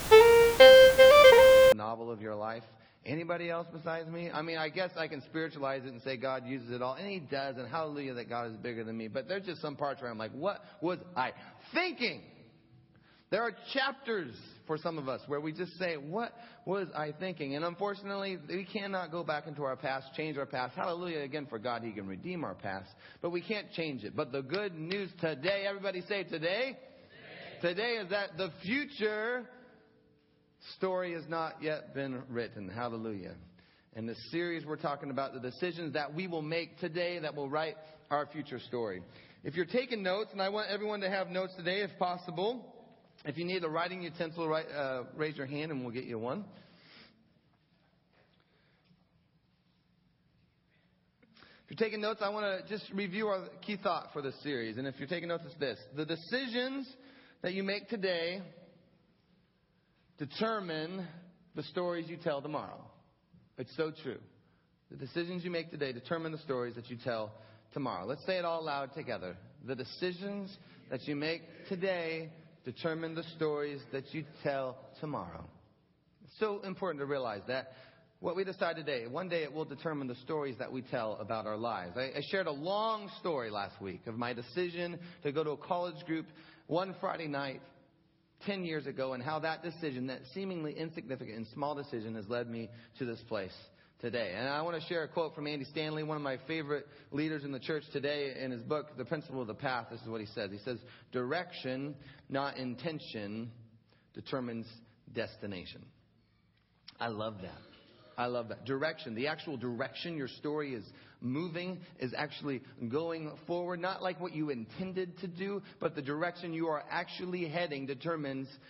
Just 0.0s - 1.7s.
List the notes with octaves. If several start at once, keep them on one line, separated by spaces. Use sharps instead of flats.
A4
A#4
C5
C5
D5
C5
A#4
C5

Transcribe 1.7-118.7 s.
novel of your life? Anybody else besides me? I mean, I guess I can spiritualize it and say God uses it all, and He does, and hallelujah that God is bigger than me. But there's just some parts where I'm like, what was I thinking? There are chapters for some of us where we just say, What was I thinking? And unfortunately, we cannot go back into our past, change our past. Hallelujah again for God, He can redeem our past. But we can't change it. But the good news today, everybody say today. Today, today is that the future story has not yet been written. Hallelujah. In this series, we're talking about the decisions that we will make today that will write our future story. If you're taking notes, and I want everyone to have notes today if possible, if you need a writing utensil, write, uh, raise your hand and we'll get you one. If you're taking notes, I want to just review our key thought for this series. And if you're taking notes, it's this. The decisions that you make today determine the stories you tell tomorrow. It's so true. The decisions you make today determine the stories that you tell tomorrow. Let's say it all loud together. The decisions that you make today determine the stories that you tell tomorrow. It's so important to realize that what we decide today, one day it will determine the stories that we tell about our lives. I, I shared a long story last week of my decision to go to a college group one Friday night 10 years ago and how that decision, that seemingly insignificant and small decision, has led me to this place today. And I want to share a quote from Andy Stanley, one of my favorite leaders in the church today, in his book, The Principle of the Path. This is what he says. He says, Direction, not intention, determines destination. I love that. I love that. Direction. The actual direction your story is moving is actually going forward. Not like what you intended to do, but the direction you are actually heading determines